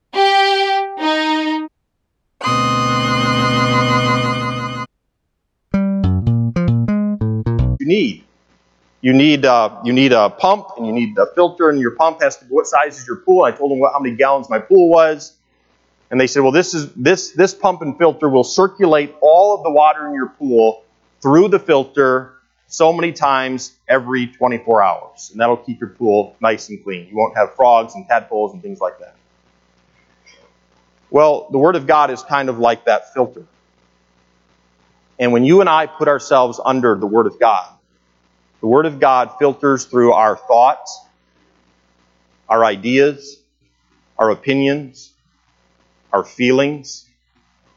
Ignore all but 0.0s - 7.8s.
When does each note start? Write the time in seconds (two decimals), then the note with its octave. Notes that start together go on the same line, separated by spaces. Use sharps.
0.15 G4
1.00 D#4
2.42 D2 B2 C4 C6 D#6 F#6
5.74 G3
6.03 F#2
6.26 A#2
6.56 F3
6.67 A#2
6.88 G#3
7.21 A2
7.46 A#2
7.58 B1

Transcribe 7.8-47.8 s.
you need. You need uh, you need a pump, and you need a filter, and your pump has to. Be what size is your pool? I told them what, how many gallons my pool was, and they said, well, this is this this pump and filter will circulate all of the water in your pool through the filter so many times every 24 hours. And that'll keep your pool nice and clean. You won't have frogs and tadpoles and things like that. Well, the Word of God is kind of like that filter. And when you and I put ourselves under the Word of God, the Word of God filters through our thoughts, our ideas, our opinions, our feelings,